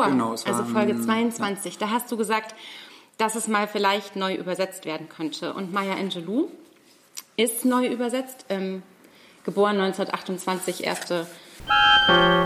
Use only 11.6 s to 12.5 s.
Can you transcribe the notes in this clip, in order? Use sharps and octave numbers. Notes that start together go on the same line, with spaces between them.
G#5 E6 F6 G6
F3 G4 C#5